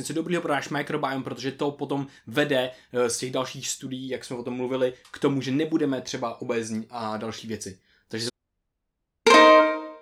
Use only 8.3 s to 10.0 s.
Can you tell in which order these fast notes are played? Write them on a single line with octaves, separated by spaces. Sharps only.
A#4 C5 D#4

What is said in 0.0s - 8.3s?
něco dobrýho pro náš mikrobiom, protože to potom vede eh, z těch dalších studií, jak jsme o tom mluvili, k tomu, že nebudeme třeba obezní a další věci. Takže si